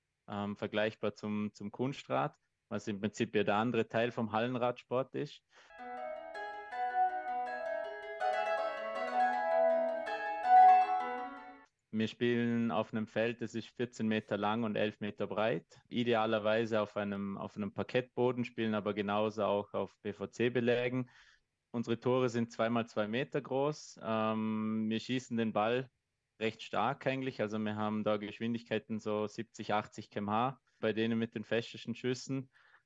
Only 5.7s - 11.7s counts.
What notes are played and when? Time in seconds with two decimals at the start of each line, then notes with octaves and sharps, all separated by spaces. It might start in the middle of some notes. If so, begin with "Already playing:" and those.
Already playing: E5 G#5
5.78 B3
5.97 D#4
6.16 D#4
6.34 G#4 E5 G#5
6.53 G#4
6.71 B3 F#5 A5
6.90 F#4
7.09 D#4
7.28 B3
7.46 D#4 E5 G#5
7.66 D#4
7.84 G#4
8.03 G#4
8.20 A3 D#5 F#5
8.33 E5 G#5
8.40 G#4
8.46 E5 G#5
8.57 D#4 C#5 E5
8.77 A3
8.95 B3 C#5 E5
9.07 D#5 F#5
9.13 A4
9.20 E5 G#5
9.33 E4
9.51 B3
9.70 D#4
9.89 D#4
10.06 A4 E5 G#5
10.26 A4
10.43 B3 F#5 A5
10.56 G#5 B5
10.62 G#4
10.68 A5 C#6
10.81 E4 C#6 E6
11.00 B3
11.18 C#4
11.37 A4